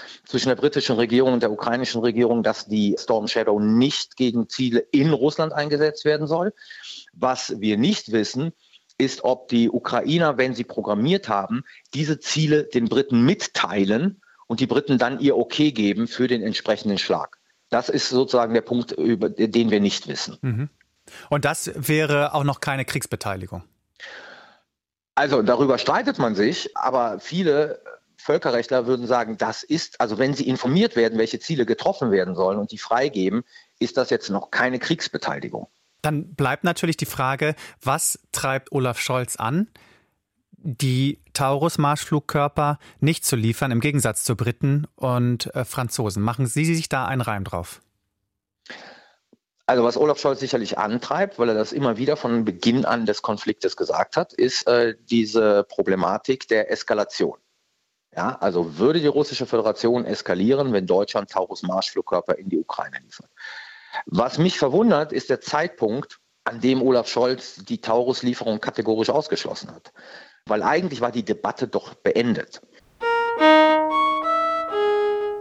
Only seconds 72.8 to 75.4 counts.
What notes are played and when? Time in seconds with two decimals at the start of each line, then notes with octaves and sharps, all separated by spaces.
73.02 A#4
73.39 D#4
73.91 C#6
74.23 E5
74.70 G#4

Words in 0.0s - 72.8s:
zwischen der britischen Regierung und der ukrainischen Regierung, dass die Storm Shadow nicht gegen Ziele in Russland eingesetzt werden soll. Was wir nicht wissen, ist, ob die Ukrainer, wenn sie programmiert haben, diese Ziele den Briten mitteilen und die Briten dann ihr Okay geben für den entsprechenden Schlag. Das ist sozusagen der Punkt, über den wir nicht wissen. Mhm. Und das wäre auch noch keine Kriegsbeteiligung. Also darüber streitet man sich, aber viele Völkerrechtler würden sagen, das ist, also wenn sie informiert werden, welche Ziele getroffen werden sollen und die freigeben, ist das jetzt noch keine Kriegsbeteiligung. Dann bleibt natürlich die Frage, was treibt Olaf Scholz an, die Taurus-Marschflugkörper nicht zu liefern, im Gegensatz zu Briten und äh, Franzosen. Machen Sie sich da einen Reim drauf? Also was Olaf Scholz sicherlich antreibt, weil er das immer wieder von Beginn an des Konfliktes gesagt hat, ist äh, diese Problematik der Eskalation. Ja, also würde die russische Föderation eskalieren, wenn Deutschland Taurus-Marschflugkörper in die Ukraine liefert. Was mich verwundert, ist der Zeitpunkt, an dem Olaf Scholz die Taurus-Lieferung kategorisch ausgeschlossen hat. Weil eigentlich war die Debatte doch beendet.